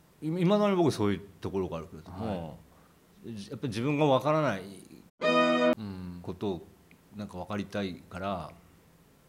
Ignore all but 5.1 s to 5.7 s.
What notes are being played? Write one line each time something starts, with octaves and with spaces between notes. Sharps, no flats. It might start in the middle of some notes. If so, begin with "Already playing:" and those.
E3 B3 D#5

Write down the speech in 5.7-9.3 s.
ことをなんか分かりたいから